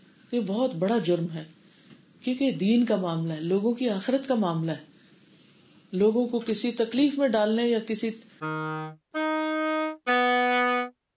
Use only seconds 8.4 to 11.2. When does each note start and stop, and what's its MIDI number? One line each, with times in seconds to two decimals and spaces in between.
8.42 8.87 51
9.15 9.89 63
10.08 10.81 59